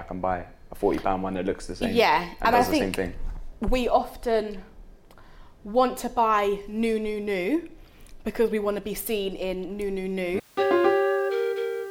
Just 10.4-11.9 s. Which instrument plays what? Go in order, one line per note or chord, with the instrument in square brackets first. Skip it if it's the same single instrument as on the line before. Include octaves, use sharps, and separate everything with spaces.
[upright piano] G4 [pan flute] C#5
[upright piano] F4
G4
[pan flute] A#4
A#4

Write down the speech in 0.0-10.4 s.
I can buy a forty pound one that looks the same. Yeah, and, and I does the same think- thing. We often want to buy new, new, new because we want to be seen in new, new, new.